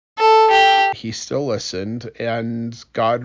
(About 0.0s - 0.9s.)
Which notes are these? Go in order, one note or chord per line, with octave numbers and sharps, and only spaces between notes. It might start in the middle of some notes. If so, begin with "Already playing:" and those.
A4
G4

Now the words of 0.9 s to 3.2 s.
he still listened, and God